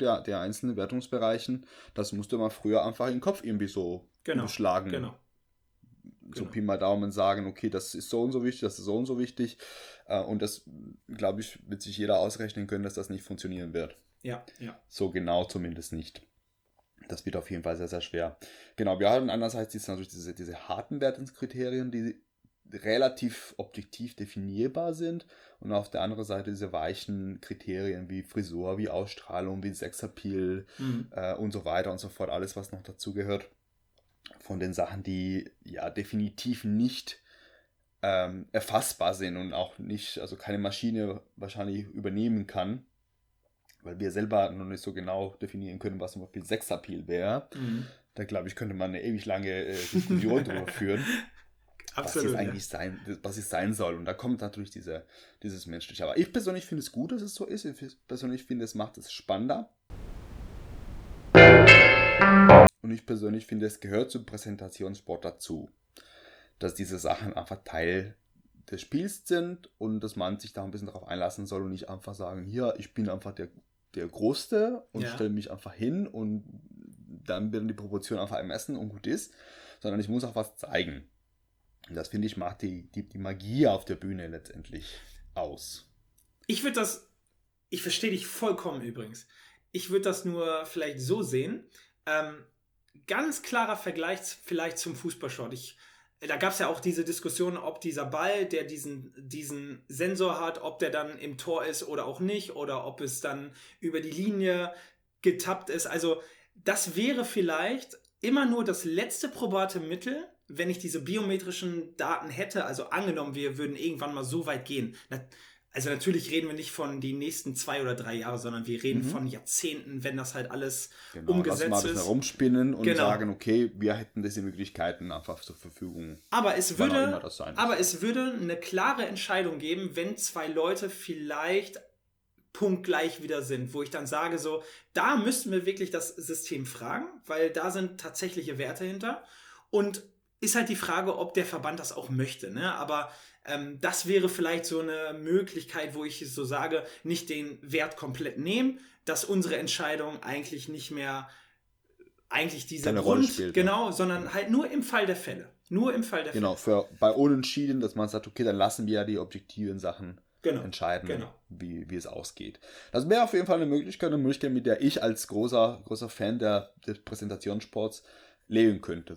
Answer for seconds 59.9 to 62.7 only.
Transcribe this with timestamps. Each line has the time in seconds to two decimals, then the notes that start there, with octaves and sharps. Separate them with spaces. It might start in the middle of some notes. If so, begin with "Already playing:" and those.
61.35 A1 E2 F4 D5
61.67 A4 C5 C#5
62.21 G3
62.49 C2 F#2